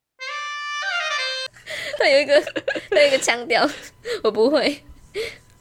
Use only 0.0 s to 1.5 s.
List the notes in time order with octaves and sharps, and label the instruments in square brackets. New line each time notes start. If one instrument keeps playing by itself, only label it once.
[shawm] C5
D5
G5
F5
D#5
D5
C5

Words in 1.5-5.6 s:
他有一个他有一个腔调，我不会。